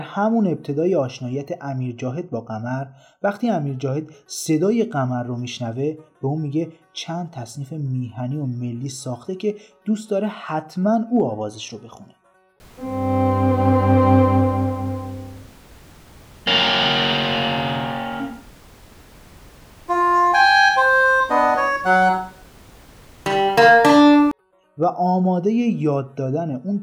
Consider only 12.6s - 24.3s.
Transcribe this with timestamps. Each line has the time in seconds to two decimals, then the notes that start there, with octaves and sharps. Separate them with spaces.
12.82 G2 C4
16.47 A#3 C#4
19.89 F4
20.34 G5 G#5
20.77 C5
21.30 B3 D4 D#5
21.57 C#5
21.85 F#3 F#5
23.26 G3
23.57 A#3
23.85 D4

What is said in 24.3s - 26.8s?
و آماده یاد دادن اون